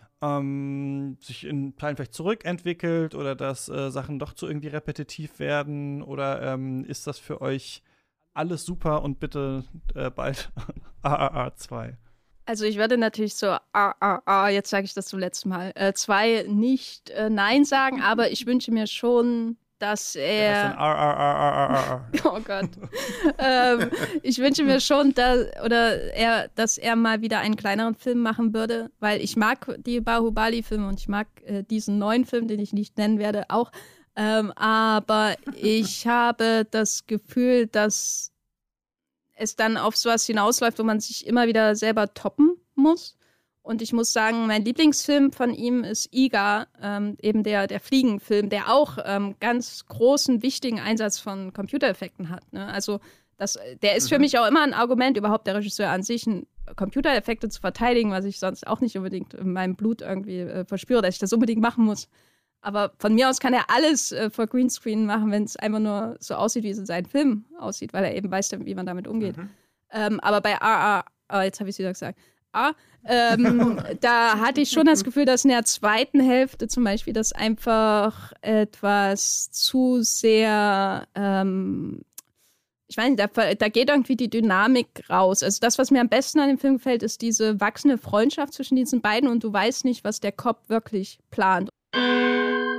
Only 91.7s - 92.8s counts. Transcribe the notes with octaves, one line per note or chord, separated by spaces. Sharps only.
G#3 B3 C6 G6